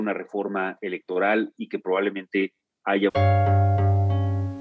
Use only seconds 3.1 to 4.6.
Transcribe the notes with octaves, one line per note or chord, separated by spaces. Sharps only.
G2 C#5 F5
G2
G2
C#4